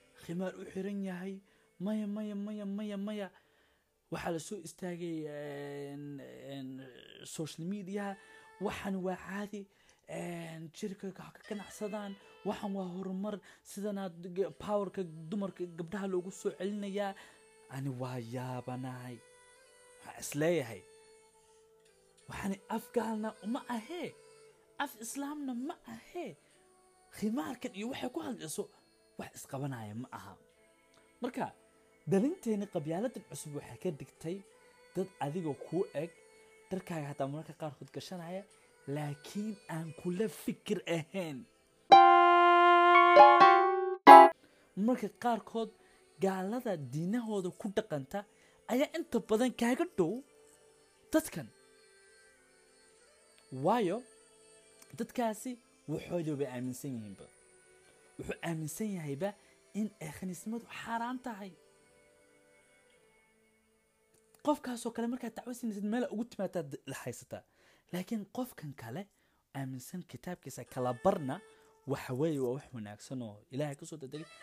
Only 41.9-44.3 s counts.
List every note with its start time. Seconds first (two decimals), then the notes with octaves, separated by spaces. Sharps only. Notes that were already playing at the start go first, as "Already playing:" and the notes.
41.92 F4 G5
42.95 C#6
43.16 D5 G#5
43.40 F#4 G4
44.07 C#4 F4 G4 E5 G#5 B5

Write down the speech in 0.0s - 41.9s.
khimaar u xiran yahay maya maya maya maya maya. Waxaa la soo istaagay social mediaha waxan waa caadi jirka ka ganacsadaan waxan waa horumar sidanaad powerka dumarka gabdhaha loogu soo celinayaa. Ani waa yaabanahay waxaa is leeyahay waxaani afgaalna ma ahee af islaamna ma ahee khimaarkan iyo waxay ku hadlayso wax isqabanaya ma aha. Marka dhalinteeni qabyaaladan cusub waxay ka dhigtay dad adigoo kuu eg dharkaaga hataa mararka qaarkood gashanaya laakiin aan kula fikir ahayn.